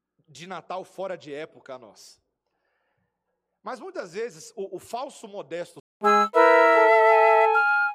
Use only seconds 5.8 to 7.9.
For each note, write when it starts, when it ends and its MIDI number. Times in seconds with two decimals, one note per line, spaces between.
6.03 6.23 56
6.03 6.22 68
6.03 6.22 88
6.34 6.85 64
6.34 6.85 70
6.34 6.63 71
6.34 7.45 76
6.34 6.85 88
6.76 7.58 69
7.09 7.90 80
7.54 7.87 89